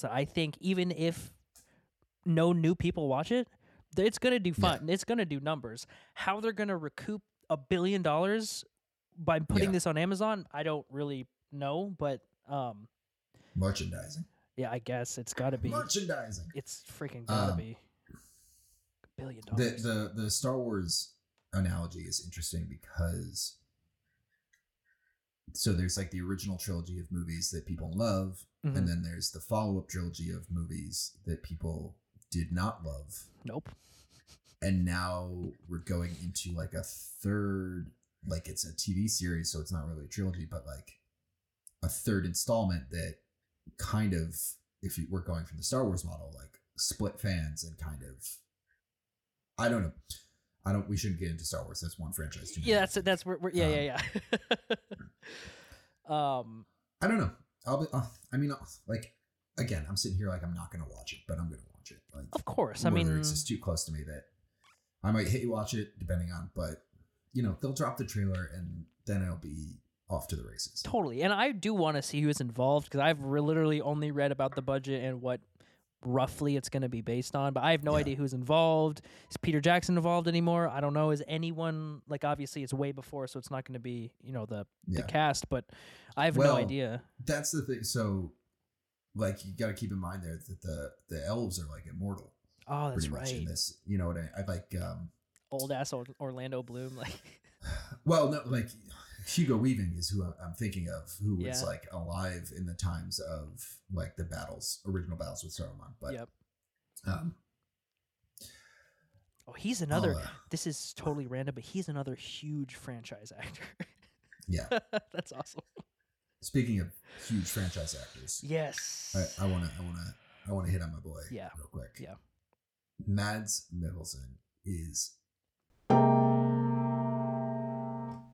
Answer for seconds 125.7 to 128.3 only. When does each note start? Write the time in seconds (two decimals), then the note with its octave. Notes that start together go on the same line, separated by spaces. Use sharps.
125.90 C3 G#3 A#3 A4 G5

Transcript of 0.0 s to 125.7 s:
That I think even if no new people watch it, it's gonna do fun. It's gonna do numbers. How they're gonna recoup a billion dollars by putting Yeah. this on Amazon, I don't really know. But um, merchandising. yeah, I guess it's got to be. Merchandising. It's freaking gotta Um, be a billion The dollars. the the Star Wars analogy is interesting because so there's like the original trilogy of movies that people love Mhm. and then there's the follow-up trilogy of movies that people did not love nope. and now we're going into like a third like it's a tv series so it's not really a trilogy but like a third installment that kind of if you, we're going from the star wars model like split fans and kind of i don't know i don't we shouldn't get into star wars that's one franchise too. Yeah, that's. That's where. We're, yeah, Um, yeah, yeah. um. i don't know i'll be uh, i mean uh, like again i'm sitting here like i'm not gonna watch it but i'm gonna watch it like Of course. I Lord of the mean, it's just too close to me that I might hate watch it depending on, but you know they'll drop the trailer and then it'll be off to the races. Totally. And I do want to see who's involved because I've re- literally only read about the budget and what roughly it's going to be based on, but I have no Yeah. idea who's involved. Is Peter Jackson involved anymore? I don't know. Is anyone like obviously it's way before, so it's not going to be you know the the cast, but I have Well, no idea. That's the thing. So, like, you got to keep in mind there that the the elves are like immortal. Oh, that's pretty much in right. this. You know what I, I like? um Old ass Orlando Bloom. Like, Well, no, like Hugo Weaving is who I'm thinking of, who was like alive in the times of like the battles, original battles with Saruman. But yep. um, Oh, he's another. Uh, this is totally random, but he's another huge franchise actor. yeah. that's awesome. Speaking of huge franchise actors, Yes. I want to, I want to, I want to hit on my boy, Yeah. real quick. Yeah. Mads Mikkelsen is